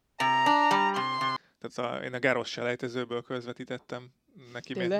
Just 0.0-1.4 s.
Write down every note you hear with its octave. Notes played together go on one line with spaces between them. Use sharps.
C3 A#5
D4
G3
C3 C6
C3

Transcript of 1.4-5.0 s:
Tehát a, én a Gáros selejtezőből közvetítettem neki Tényleg?